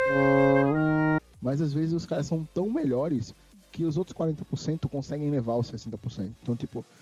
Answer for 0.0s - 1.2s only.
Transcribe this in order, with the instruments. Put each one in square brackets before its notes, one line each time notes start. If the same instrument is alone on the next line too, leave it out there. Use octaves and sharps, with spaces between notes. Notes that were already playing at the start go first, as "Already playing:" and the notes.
Already playing: [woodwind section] C5
[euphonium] C#3
[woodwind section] G#4
[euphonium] D#3 [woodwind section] A#4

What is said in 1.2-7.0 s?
mas às vezes os caras são tão melhores que os outros 40% conseguem levar os 60%. Então, tipo,